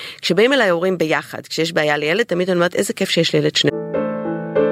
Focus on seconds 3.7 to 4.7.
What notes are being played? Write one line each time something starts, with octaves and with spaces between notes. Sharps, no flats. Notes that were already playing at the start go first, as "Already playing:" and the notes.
Already playing: E3 A3 D4 A4
A3 D4 A4 C5
E3
A3 D4 A4 C5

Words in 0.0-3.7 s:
כשבאים אליי הורים ביחד, כשיש בעיה לילד, תמיד אני אומרת איזה כיף שיש לילד שני